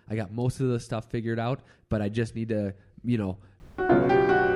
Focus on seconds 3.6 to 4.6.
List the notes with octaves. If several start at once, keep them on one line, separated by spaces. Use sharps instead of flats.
F#4
C#2 B2 F#3 F4
G4
F#4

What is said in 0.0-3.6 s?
I got most of the stuff figured out but i just need to you know